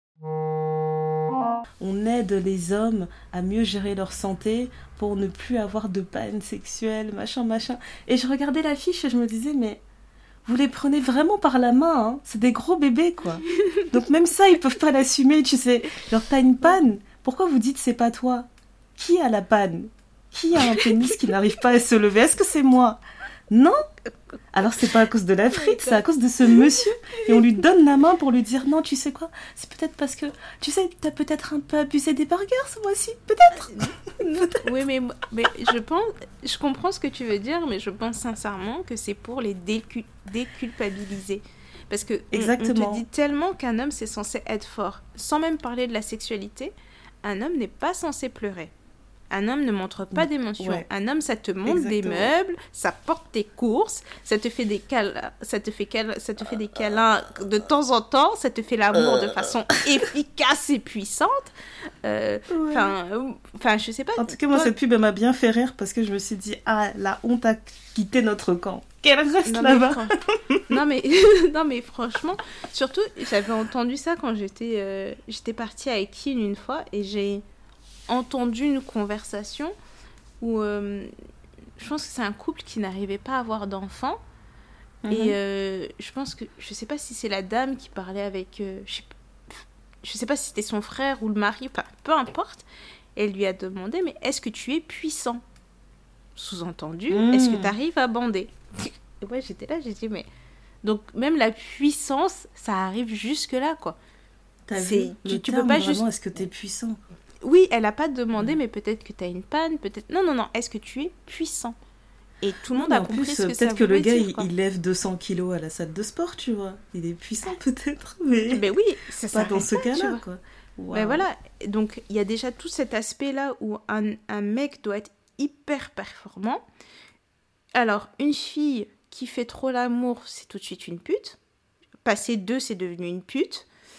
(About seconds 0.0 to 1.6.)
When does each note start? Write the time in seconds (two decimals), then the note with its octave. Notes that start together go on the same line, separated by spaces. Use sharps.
0.18 D#3
1.30 C4
1.41 A#3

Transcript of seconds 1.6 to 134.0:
on aide les hommes à mieux gérer leur santé pour ne plus avoir de pannes sexuelles, machin, machin. Et je regardais l'affiche et je me disais, mais vous les prenez vraiment par la main, hein. c'est des gros bébés, quoi. Donc même ça, ils peuvent pas l'assumer, tu sais. Genre, t'as une panne, pourquoi vous dites c'est pas toi? Qui a la panne? Qui a un pénis qui n'arrive pas à se lever? Est-ce que c'est moi? Non? Alors c'est pas à cause de la frite, c'est à cause de ce monsieur. Et on lui donne la main pour lui dire non, tu sais quoi? C'est peut-être parce que, tu sais, t'as peut-être un peu abusé des burgers ce mois-ci, peut-être? Oui, mais, mais je pense, je comprends ce que tu veux dire, mais je pense sincèrement que c'est pour les décu- déculpabiliser. Parce que on- on, Exactement. te dit tellement qu'un homme c'est censé être fort, sans même parler de la sexualité, un homme n'est pas censé pleurer. Un homme ne montre pas d'émotion. Ouais. Un homme, ça te montre des meubles, ça porte tes courses, ça te fait des câlins, ça te fait câl- ça te fait des câlins de temps en temps, ça te fait l'amour de façon efficace et puissante. Euh, Enfin, euh, enfin, je sais pas. En tout cas, moi, toi- cette pub, m'a bien fait rire parce que je me suis dit, ah, la honte a quitté notre camp. Qu'elle reste là-bas. fran- non, mais... non mais franchement, surtout j'avais entendu ça quand j'étais euh, j'étais partie à Ekin une fois et j'ai entendu une conversation où euh, je pense que c'est un couple qui n'arrivait pas à avoir d'enfants Mhm. et euh, je pense que je sais pas si c'est la dame qui parlait avec euh, je, sais, je sais pas si c'était son frère ou le mari, enfin peu importe. Elle lui a demandé mais est-ce que tu es puissant? Sous-entendu, Mm. est-ce que tu arrives à bander? Et ouais, j'étais là, j'ai dit mais donc même la puissance, ça arrive jusque là quoi. T'as c'est- vu tu- le tu peux pas vraiment, juste- Est-ce que t'es puissant? Oui, elle a pas demandé mais peut-être que tu as une panne, peut-être Non non non, est-ce que tu es puissant? Et tout le monde Mais a en compris plus, ce que peut-être que le gars, dire, il, il lève 200 kilos à la salle de sport, tu vois. Il est puissant, peut-être, mais Ben oui, ça pas dans ce cas-là, quoi. Ben Waouh. voilà, donc il y a déjà tout cet aspect-là où un, un mec doit être hyper performant. Alors, une fille qui fait trop l'amour, c'est tout de suite une pute. Passer deux, c'est devenu une pute.